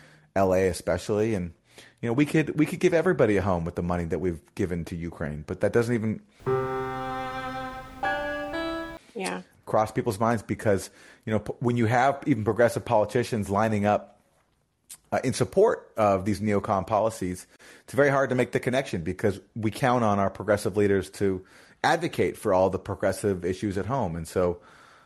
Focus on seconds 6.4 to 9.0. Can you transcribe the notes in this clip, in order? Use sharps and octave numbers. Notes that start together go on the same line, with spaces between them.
C3 C4
D4 G5 G#6
E4 G#6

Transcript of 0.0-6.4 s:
LA, especially. And you know, we could we could give everybody a home with the money that we've given to Ukraine, but that doesn't even